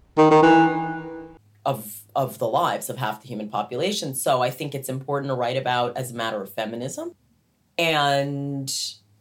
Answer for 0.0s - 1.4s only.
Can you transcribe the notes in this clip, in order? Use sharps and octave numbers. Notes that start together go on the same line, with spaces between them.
D#3
D#3
E3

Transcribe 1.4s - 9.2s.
of of the lives of half the human population. So I think it's important to write about as a matter of feminism. And